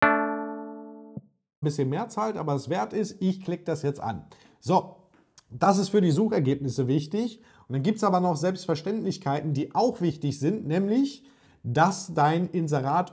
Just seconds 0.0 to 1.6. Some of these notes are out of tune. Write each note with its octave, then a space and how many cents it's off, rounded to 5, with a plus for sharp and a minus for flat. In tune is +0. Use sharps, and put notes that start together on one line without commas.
A3 +0 D4 -20